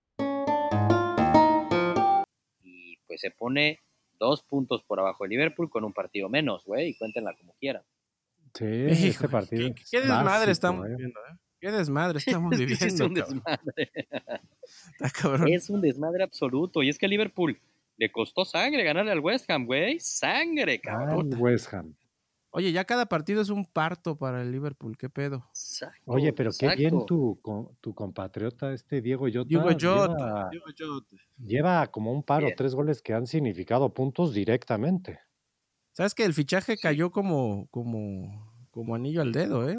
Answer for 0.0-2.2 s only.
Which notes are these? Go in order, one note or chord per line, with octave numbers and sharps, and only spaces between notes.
C#4
D4
G#2
F4
D#2
D#4
F3
G4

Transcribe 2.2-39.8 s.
y pues se pone dos puntos por abajo de Liverpool con un partido menos, güey, y cuéntenla como quieran. Sí, este partido. ¿Qué, desmadre estamos eh. viendo, eh? Qué desmadre estamos viviendo. es un desmadre. Es un desmadre absoluto. Y es que a Liverpool le costó sangre ganarle al West Ham, güey. Sangre, cabrón. West Ham. Oye, ya cada partido es un parto para el Liverpool, qué pedo. Oye, pero qué bien tu, tu compatriota, este Diego Jota. Diego Jota. Lleva, lleva como un par o tres goles que han significado puntos directamente. ¿Sabes que el fichaje cayó como, como como anillo al dedo, ¿eh?